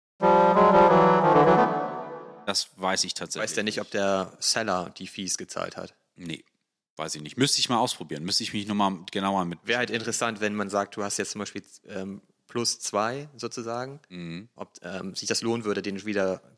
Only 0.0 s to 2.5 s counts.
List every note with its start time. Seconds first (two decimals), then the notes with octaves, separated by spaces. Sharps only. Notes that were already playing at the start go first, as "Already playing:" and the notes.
0.22 F3 G3
0.55 F#3 G#3
0.72 F3 G3
0.88 E3 F#3
1.22 D#3 F3
1.33 D3 E3
1.45 E3 F#3
1.56 A3 B3